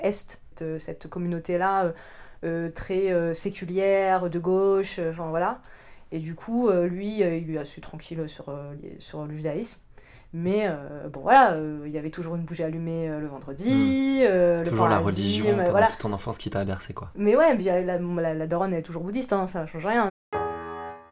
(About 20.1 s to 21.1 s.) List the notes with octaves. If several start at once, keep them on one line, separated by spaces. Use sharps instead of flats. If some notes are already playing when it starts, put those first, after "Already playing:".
E2 G#4